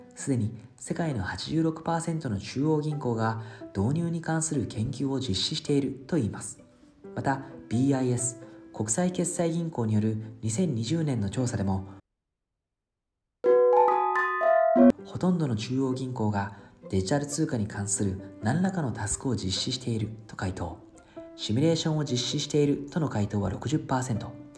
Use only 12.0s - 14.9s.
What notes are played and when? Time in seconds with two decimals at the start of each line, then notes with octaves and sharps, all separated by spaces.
13.44 F#4 B4
13.73 G#5 A5
13.88 F#4 D#6 B6
14.16 C6 D#6 A6 B6
14.41 E5 F5
14.76 B3 F4 C#5